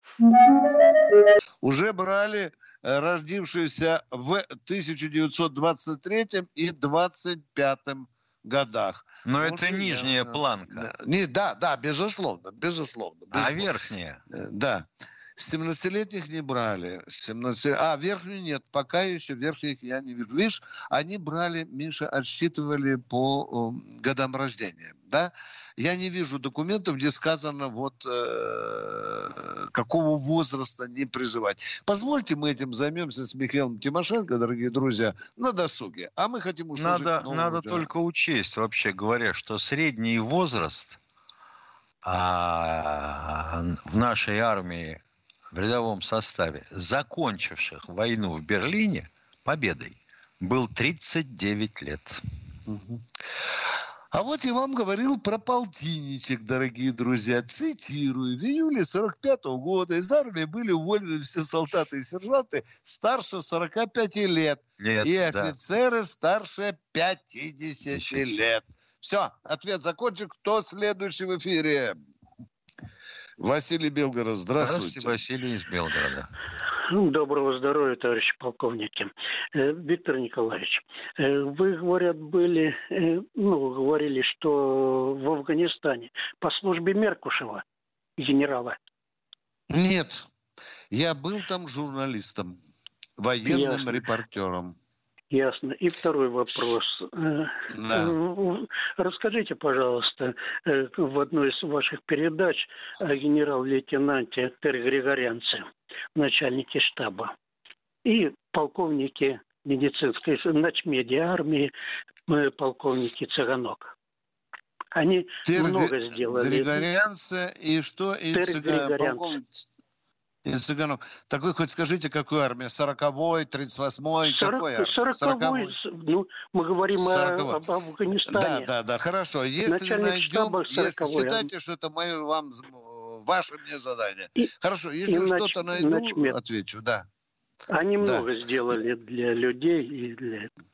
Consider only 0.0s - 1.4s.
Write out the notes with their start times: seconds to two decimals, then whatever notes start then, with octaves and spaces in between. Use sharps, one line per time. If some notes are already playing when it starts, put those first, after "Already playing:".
0.20 A#3
0.32 F#5
0.47 C#4
0.63 D5
0.79 E5
0.93 D#5
1.11 G#4
1.25 D#5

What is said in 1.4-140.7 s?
уже брали э, родившиеся в 1923 и 25 годах. Но Может, это нижняя я, планка. Не, да, да, безусловно, безусловно, безусловно. А верхняя? Э, да. 17-летних не брали. 17... А, верхнюю нет. Пока еще верхних я не вижу. Видишь, они брали, Миша, отсчитывали по э, годам рождения. Да? Я не вижу документов, где сказано, вот э, какого возраста не призывать. Позвольте мы этим займемся с Михаилом Тимошенко, дорогие друзья, на досуге. А мы хотим услышать Надо, надо только учесть, вообще говоря, что средний возраст а, в нашей армии в рядовом составе, закончивших войну в Берлине победой, был 39 лет. А вот я вам говорил про полтинничек, дорогие друзья. Цитирую. В июле 45 -го года из армии были уволены все солдаты и сержанты старше 45 лет. Нет, и офицеры да. старше 50 Еще. лет. Все, ответ закончен. Кто следующий в эфире? Василий Белгород, здравствуйте. Здравствуйте, Василий из Белгорода. Доброго здоровья, товарищи полковники. Э, Виктор Николаевич, э, вы, говорят, были, э, ну, говорили, что в Афганистане по службе Меркушева, генерала. Нет, я был там журналистом, военным Ясно. репортером. Ясно. И второй вопрос. Да. Э, расскажите, пожалуйста, э, в одной из ваших передач о генерал-лейтенанте Терри Григорянце, начальнике штаба, и полковнике медицинской начмеди армии, э, полковнике Цыганок. Они Тер много сделали. Григорянце и что? И Цыганок. Полковник из цыганок. Так вы хоть скажите, какую армию? Сороковой, тридцать восьмой, какой Сороковой, ну, мы говорим 40 о, об Афганистане. Да, да, да, хорошо. Если Начальник найдем, если а считаете, что это мое вам, ваше мне задание. И, хорошо, если что-то найду, начмет. отвечу, да. Они да. много сделали для людей и для